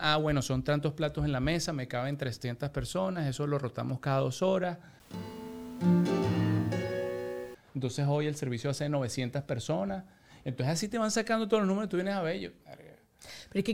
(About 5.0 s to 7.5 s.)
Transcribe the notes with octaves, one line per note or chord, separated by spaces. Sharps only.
E2 A3
F3 D4
A3 D4 G4 B4 D5 E5
F2 A2 A#3 D#4
B3 F#4 C#5 G#5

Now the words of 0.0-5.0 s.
Ah, bueno, son tantos platos en la mesa, me caben 300 personas, eso lo rotamos cada dos horas.